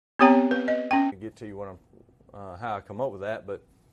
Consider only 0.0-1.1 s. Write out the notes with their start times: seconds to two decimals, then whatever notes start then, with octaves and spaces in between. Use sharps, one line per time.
0.19 B3 C4 G4 C#5 G5 A#5
0.51 B4
0.68 D#5
0.91 C#4 G5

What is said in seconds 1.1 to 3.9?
to get to you what I'm, uh, how I come up with that. But,